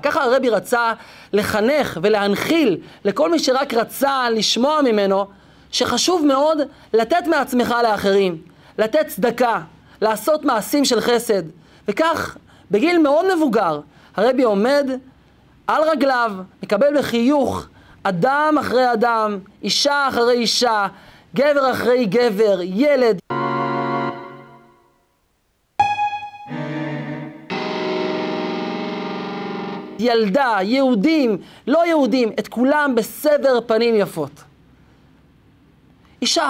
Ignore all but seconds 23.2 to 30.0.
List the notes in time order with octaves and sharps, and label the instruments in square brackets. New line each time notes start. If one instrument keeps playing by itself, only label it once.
[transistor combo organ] C#3 A#3 F4 F#4 B5 C6
[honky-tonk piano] G#5
[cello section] D3 D#3 A3 B3 D4 D#4
[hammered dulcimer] B2 D#3 [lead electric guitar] F#3 G#3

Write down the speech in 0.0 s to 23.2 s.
ככה הרבי רצה לחנך ולהנחיל לכל מי שרק רצה לשמוע ממנו שחשוב מאוד לתת מעצמך לאחרים, לתת צדקה, לעשות מעשים של חסד. וכך, בגיל מאוד מבוגר, הרבי עומד על רגליו, מקבל בחיוך אדם אחרי אדם, אישה אחרי אישה, גבר אחרי גבר, ילד,